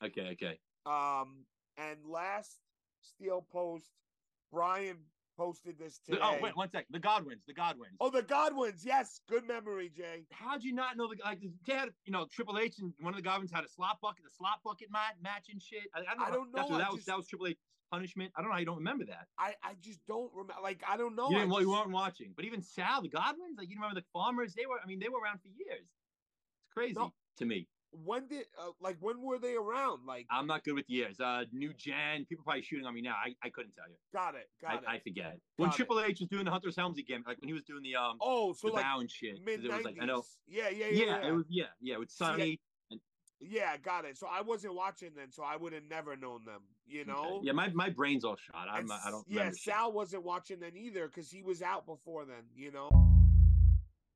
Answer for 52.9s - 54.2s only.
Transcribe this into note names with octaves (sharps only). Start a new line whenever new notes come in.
A1 E2